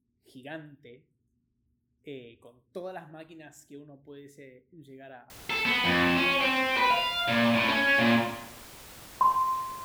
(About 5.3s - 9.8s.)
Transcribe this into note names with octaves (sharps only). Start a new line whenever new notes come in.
A4
B3
F2
C#4
C4
B4
F5
A#2
A2
C#4
A#2
C6